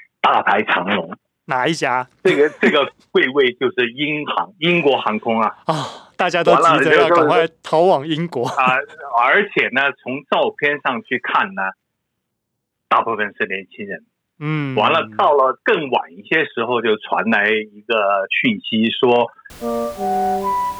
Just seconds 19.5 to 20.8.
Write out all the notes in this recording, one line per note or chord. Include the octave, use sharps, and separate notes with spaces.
A#3 D5
G3 F#5
B5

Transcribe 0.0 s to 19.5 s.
大排长龙。哪一家？这个这个柜位就是英航， 英国航空啊。啊、哦，大家都急着要赶快逃往英国啊！而且呢，从照片上去看呢，大部分是年轻人。嗯，完了，到了更晚一些时候，就传来一个讯息，说